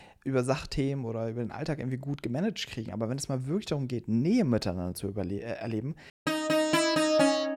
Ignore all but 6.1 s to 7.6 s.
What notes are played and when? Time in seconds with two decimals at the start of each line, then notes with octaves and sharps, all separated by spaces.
6.27 D#4
6.50 D#4
6.73 E4
6.96 D#4
7.19 C#4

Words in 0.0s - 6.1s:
über Sachthemen oder über den Alltag irgendwie gut gemanagt kriegen. Aber wenn es mal wirklich darum geht, Nähe miteinander zu äh, erleben,